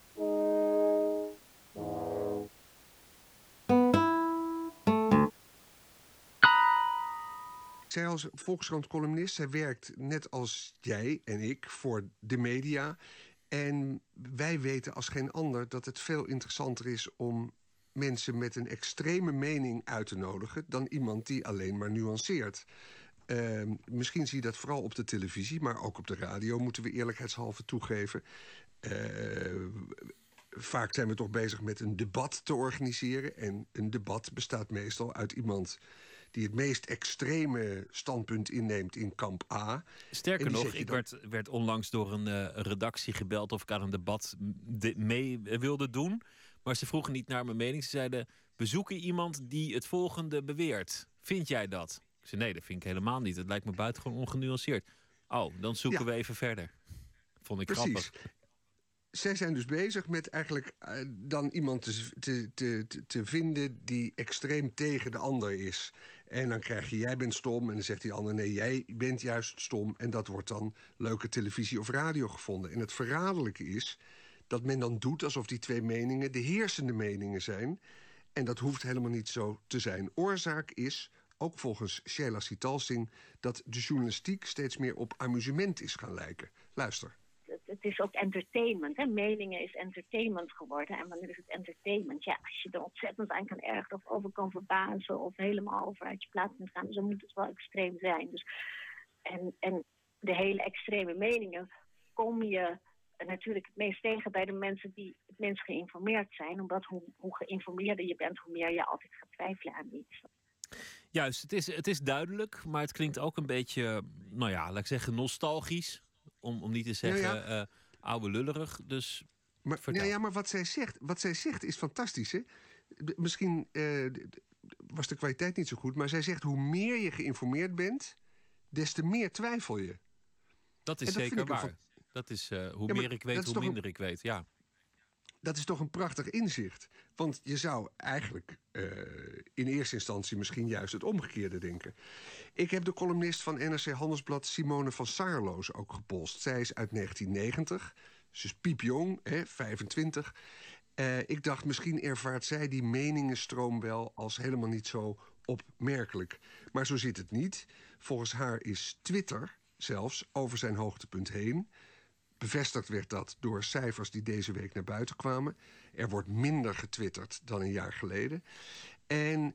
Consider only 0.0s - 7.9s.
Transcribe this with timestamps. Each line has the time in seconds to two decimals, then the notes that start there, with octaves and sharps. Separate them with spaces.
0.19 G#3 D#4 G#4
1.76 E2 G#2
3.69 B3
3.94 E4
4.87 A3
5.11 D2
6.44 A#5 B5 D#6 F#6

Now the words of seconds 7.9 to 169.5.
zei als Volkskrant-columnist... zij werkt net als jij en ik voor de media. En wij weten als geen ander dat het veel interessanter is... om mensen met een extreme mening uit te nodigen... dan iemand die alleen maar nuanceert. Ehm, misschien zie je dat vooral op de televisie, maar ook op de radio... moeten we eerlijkheidshalve toegeven. Eh, vaak zijn we toch bezig met een debat te organiseren. En een debat bestaat meestal uit iemand die het meest extreme standpunt inneemt in kamp A. Sterker nog, ik dan- werd, werd onlangs door een eh, redactie gebeld of ik aan een debat de- mee wilde doen. Maar ze vroegen niet naar mijn mening. Ze zeiden: We zoeken iemand die het volgende beweert. Vind jij dat? Ik zei: Nee, dat vind ik helemaal niet. Het lijkt me buitengewoon ongenuanceerd. Oh, dan zoeken Ja. we even verder. Vond ik Precies. grappig. Zij zijn dus bezig met eigenlijk eh, dan iemand te, te, te, te- vinden die extreem tegen de ander is. En dan krijg je, jij bent stom. En dan zegt die ander, nee, jij bent juist stom. En dat wordt dan leuke televisie of radio gevonden. En het verraderlijke is dat men dan doet alsof die twee meningen de heersende meningen zijn. En dat hoeft helemaal niet zo te zijn. Oorzaak is, ook volgens Sheila Sitalsing... dat de journalistiek steeds meer op amusement is gaan lijken. Luister. Het, is ook entertainment. Hè? Meningen is entertainment geworden. En wanneer is het entertainment? Ja, als je er ontzettend aan kan ergeren of over kan verbazen... of helemaal over uit je plaats kunt gaan... dan moet het wel extreem zijn. Dus, en, en de hele extreme meningen kom je natuurlijk het meest tegen bij de mensen die het minst geïnformeerd zijn. Omdat hoe, hoe geïnformeerder je bent, hoe meer je altijd gaat twijfelen aan iets. Juist, het is, het is duidelijk, maar het klinkt ook een beetje, nou ja, laat ik zeggen, nostalgisch. Om, om niet te zeggen Ja, eh oude lullerig. Dus Maar, nou ja, maar wat zij, zegt, wat zij zegt is fantastisch. Hè? Misschien eh, was de kwaliteit niet zo goed, maar zij zegt: hoe meer je geïnformeerd bent, des te meer twijfel je. dat is dat zeker waar. Dat is eh, hoe Ja, meer ik weet, hoe een- minder ik weet. Ja. Dat is toch een prachtig inzicht. Want je zou eigenlijk eh, in eerste instantie misschien juist het omgekeerde denken. Ik heb de columnist van NRC Handelsblad Simone van Saarloos ook gepolst. Zij is uit 1990. Ze is piepjong, hè, 25. Eh, ik dacht, misschien ervaart zij die meningenstroom wel als helemaal niet zo opmerkelijk. Maar zo zit het niet. Volgens haar is Twitter zelfs over zijn hoogtepunt heen. Bevestigd werd dat door cijfers die deze week naar buiten kwamen. Er wordt minder getwitterd dan een jaar geleden. En